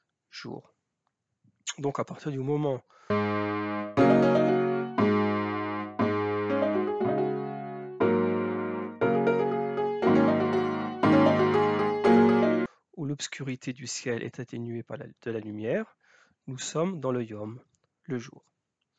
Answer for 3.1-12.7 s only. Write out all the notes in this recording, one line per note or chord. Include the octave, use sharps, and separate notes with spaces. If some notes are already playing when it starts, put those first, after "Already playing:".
Already playing: G#2 G#3 D#4
C#3 F#3 A#3 C#4
D#4
C#4
D#4
F#4
G#2 G#3
G#2 G#3
C#4
D#4
F#4
G#4
C#3 G#3 D#4 F#4
F#4
G#2 F#3 A#3 A#4
C#3 F#3 A#3 A#4
G#4
A#4
G#4
G#4
G#4
G#2 D#3 F#3 A#3 F#4
C#4
D#4
F#4
F#4
G#2 D#3 A#3
C#4
D#4
F#4
G#4
G#4
A#2 F#3 A#3 G#4
G#4
G#4
D#4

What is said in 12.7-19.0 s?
où l'obscurité du ciel est atténuée par la, de la lumière, nous sommes dans le yom, le jour.